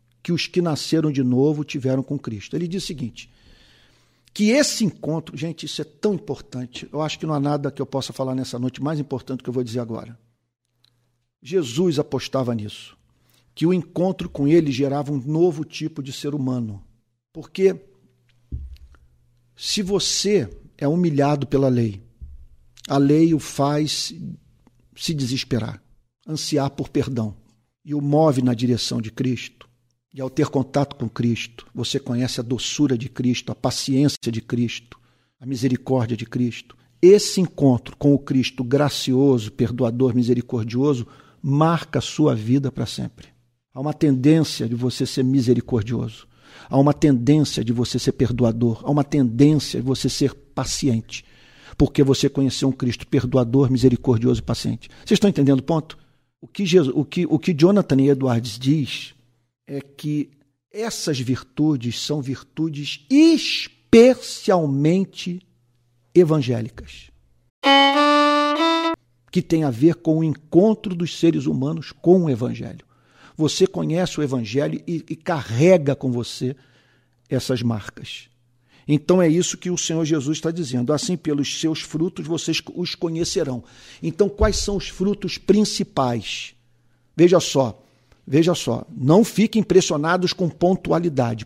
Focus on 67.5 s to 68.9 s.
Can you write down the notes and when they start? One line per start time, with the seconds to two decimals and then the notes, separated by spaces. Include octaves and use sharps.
67.64 C#4
67.95 D4
68.57 E4